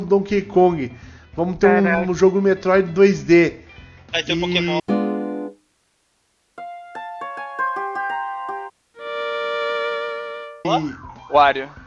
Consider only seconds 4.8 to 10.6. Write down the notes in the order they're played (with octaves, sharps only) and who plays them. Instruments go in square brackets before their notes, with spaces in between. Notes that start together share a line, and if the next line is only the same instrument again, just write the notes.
[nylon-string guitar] G#3 B3 D4 F4 G#4 D5
[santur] F5
A5
C#5
G#5
C5
G4
G4
A#5
G4
[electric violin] A#4 D5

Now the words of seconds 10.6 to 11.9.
lá? Wario.